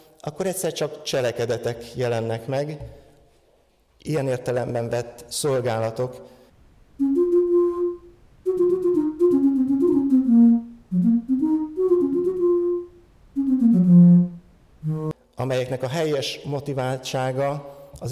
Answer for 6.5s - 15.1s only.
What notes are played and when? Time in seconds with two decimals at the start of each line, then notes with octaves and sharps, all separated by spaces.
6.99 C#4
7.16 F4
7.32 F4
7.49 F4
8.46 F#4
8.58 F4
8.71 F#4
8.83 F4
8.95 D#4
9.20 F4
9.32 C#4
9.44 C#4
9.56 C4
9.69 C#4
9.81 F4
9.88 D#4
9.93 C#4
10.10 C4
10.26 A#3
10.91 F#3
11.03 A#3
11.28 C4
11.40 D#4
11.77 F#4
11.89 F4
12.01 C#4
12.14 F4
12.25 F#4
12.38 F4
13.36 C#4
13.48 C4
13.60 A#3
13.72 F#3
13.85 F3
14.83 D#3